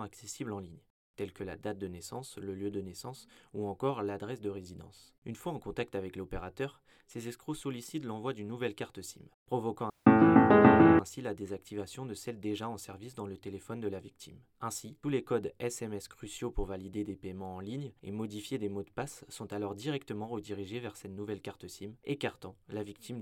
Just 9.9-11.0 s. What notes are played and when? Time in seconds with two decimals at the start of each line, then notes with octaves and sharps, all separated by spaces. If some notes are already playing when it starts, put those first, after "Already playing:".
10.06 A2
10.21 E3
10.36 A2
10.50 G#3
10.64 A2
10.80 E3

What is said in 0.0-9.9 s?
accessibles en ligne telles que la date de naissance, le lieu de naissance ou encore l'adresse de résidence. Une fois en contact avec l'opérateur, ces escrocs sollicitent l'envoi d'une nouvelle carte SIM, provoquant